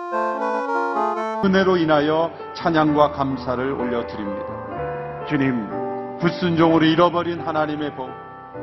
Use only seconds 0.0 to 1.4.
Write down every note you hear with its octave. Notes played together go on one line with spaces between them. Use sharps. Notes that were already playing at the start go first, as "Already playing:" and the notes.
Already playing: F4
A3 C5
C#4
B4
C#4
A#4
F4
A3 G#4
A3 A4